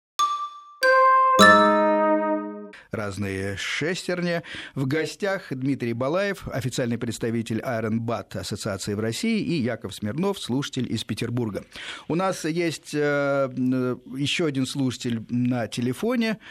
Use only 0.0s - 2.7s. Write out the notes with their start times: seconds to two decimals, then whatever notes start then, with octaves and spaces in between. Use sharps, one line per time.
0.19 D6
0.83 C5 G6
1.39 G#3 D#4 D6 E6 A6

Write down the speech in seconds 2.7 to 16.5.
разные шестерни. В гостях Дмитрий Балаев, официальный представитель Iron Bat Ассоциации в России, и Яков Смирнов, слушатель из Петербурга. У нас есть э, еще один слушатель на телефоне.